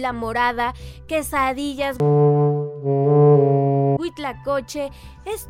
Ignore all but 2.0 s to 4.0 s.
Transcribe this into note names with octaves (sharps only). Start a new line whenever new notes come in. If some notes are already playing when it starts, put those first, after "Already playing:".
Already playing: D3
C#3
D3
C#3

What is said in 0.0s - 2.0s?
la morada, quesadillas,